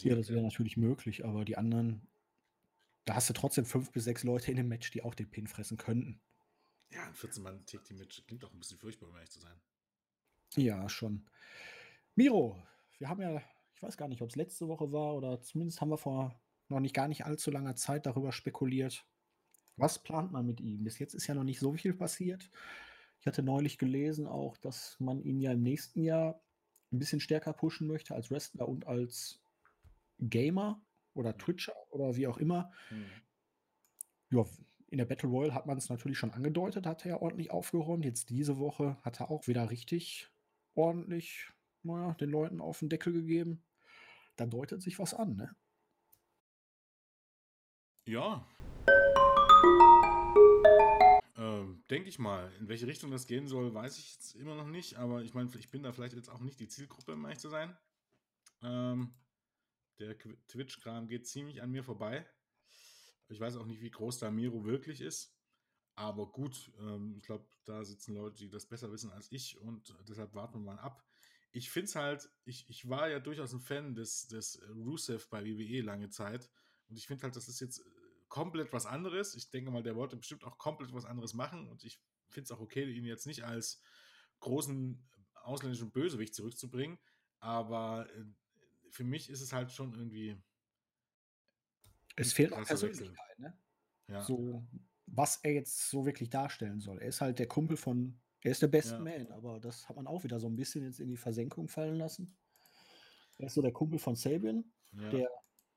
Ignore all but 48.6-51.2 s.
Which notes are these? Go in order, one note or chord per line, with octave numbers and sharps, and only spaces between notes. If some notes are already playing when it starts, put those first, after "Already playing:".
C#5
C6
D6
D#6
F4
A#5
G#5
G#4
D#5
A5
F#5